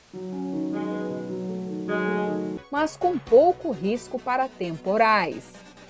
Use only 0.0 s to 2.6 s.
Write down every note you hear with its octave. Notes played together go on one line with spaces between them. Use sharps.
F#3
C#4
D#3
F#3 G#3
B3
B2
F#3
A3
D#3
F#3 G#3
A3
D#3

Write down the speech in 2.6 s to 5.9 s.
mas com pouco risco para temporais.